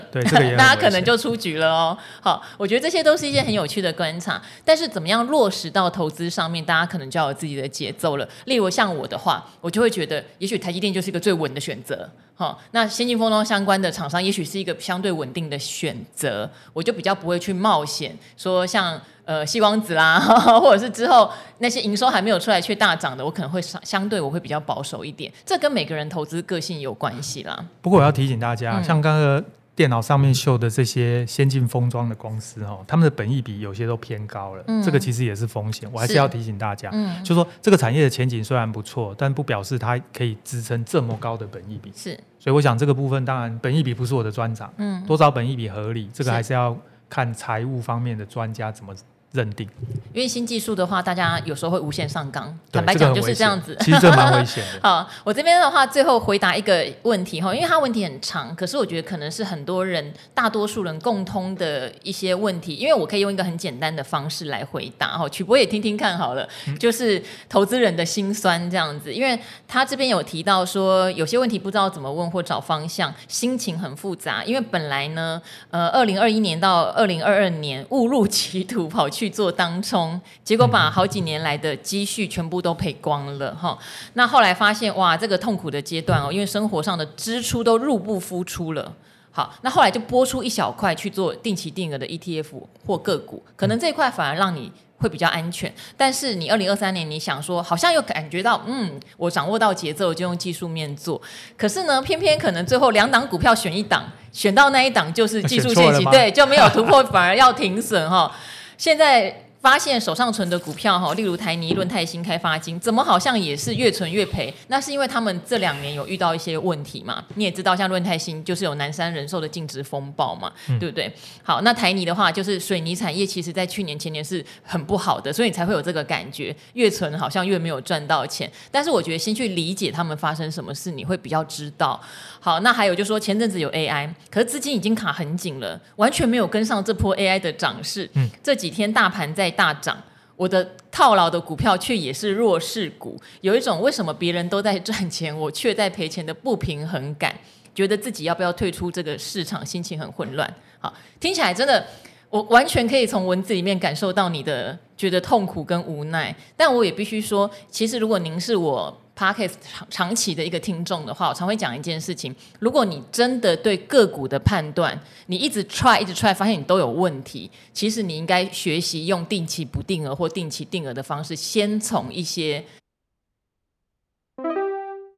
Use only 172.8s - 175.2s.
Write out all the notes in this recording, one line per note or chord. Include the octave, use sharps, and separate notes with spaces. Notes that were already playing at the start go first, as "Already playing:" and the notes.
C4
E4
D#5
G4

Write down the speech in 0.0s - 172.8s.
对，这个、 大家可能就出局了哦。好，我觉得这些都是一些很有趣的观察，但是怎么样落实到投资上面，大家可能就要有自己的节奏了。例如像我的话，我就会觉得，也许台积电就是一个最稳的选择。好，那先进封装相关的厂商，也许是一个相对稳定的选择，我就比较不会去冒险说像。呃，细光子啦，或者是之后那些营收还没有出来却大涨的，我可能会相相对我会比较保守一点。这跟每个人投资个性有关系啦。不过我要提醒大家，嗯、像刚刚电脑上面秀的这些先进封装的公司哈，他们的本益比有些都偏高了，嗯、这个其实也是风险。我还是要提醒大家，嗯、就说这个产业的前景虽然不错，但不表示它可以支撑这么高的本益比。是，所以我想这个部分当然本益比不是我的专长，嗯，多少本益比合理，这个还是要看财务方面的专家怎么。认定，因为新技术的话，大家有时候会无限上纲。坦白讲，就是这样子。其实这蛮危险的。好，我这边的话，最后回答一个问题哈，因为它问题很长，可是我觉得可能是很多人、大多数人共通的一些问题。因为我可以用一个很简单的方式来回答哈，曲博也听听看好了，就是投资人的心酸这样子。因为他这边有提到说，有些问题不知道怎么问或找方向，心情很复杂。因为本来呢，呃，二零二一年到二零二二年误入歧途，跑去。去做当冲，结果把好几年来的积蓄全部都赔光了哈。那后来发现哇，这个痛苦的阶段哦，因为生活上的支出都入不敷出了。好，那后来就拨出一小块去做定期定额的 ETF 或个股，可能这一块反而让你会比较安全。但是你二零二三年你想说，好像又感觉到嗯，我掌握到节奏，就用技术面做。可是呢，偏偏可能最后两档股票选一档，选到那一档就是技术陷阱，对，就没有突破，反而要停损哈。现在。发现手上存的股票哈，例如台泥、论泰新、开发金，怎么好像也是越存越赔？那是因为他们这两年有遇到一些问题嘛？你也知道，像论泰新就是有南山人寿的净值风暴嘛，嗯、对不对？好，那台泥的话，就是水泥产业，其实在去年前年是很不好的，所以你才会有这个感觉，越存好像越没有赚到钱。但是我觉得先去理解他们发生什么事，你会比较知道。好，那还有就是说前阵子有 AI，可是资金已经卡很紧了，完全没有跟上这波 AI 的涨势。嗯，这几天大盘在。大涨，我的套牢的股票却也是弱势股，有一种为什么别人都在赚钱，我却在赔钱的不平衡感，觉得自己要不要退出这个市场，心情很混乱。好，听起来真的，我完全可以从文字里面感受到你的觉得痛苦跟无奈，但我也必须说，其实如果您是我。Podcast 长长期的一个听众的话，我常会讲一件事情：如果你真的对个股的判断，你一直 try 一直 try，发现你都有问题，其实你应该学习用定期不定额或定期定额的方式，先从一些